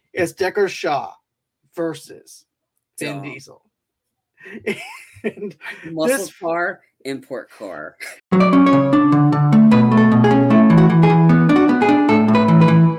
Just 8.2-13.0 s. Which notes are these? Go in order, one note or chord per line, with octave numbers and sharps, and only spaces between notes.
F#3
D5
C#4
C#5
C#3
D4
D3
D3
A3
B2 B4
A3
A4
B2
G#4
C#4
A3 E4
E3
F#4
E3
G#4
E3
B3
D4
F#4
B3
G#4
D4
A2 A4
A2
B4
E3
B4
E3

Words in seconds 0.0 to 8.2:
it's Deckard Shaw versus Vin Duh. Diesel. and, Muscle this- car, import car.